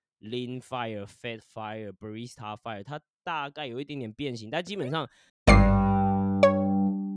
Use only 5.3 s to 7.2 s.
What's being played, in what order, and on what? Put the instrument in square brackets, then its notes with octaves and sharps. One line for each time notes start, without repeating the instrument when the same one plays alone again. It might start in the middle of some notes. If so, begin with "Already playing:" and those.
[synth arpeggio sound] G#1 D5 C7 [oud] G2
[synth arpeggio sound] C#5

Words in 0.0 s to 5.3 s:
Lean Fire、Fat Fire、Barista Fire，它大概有一点点变形，但基本上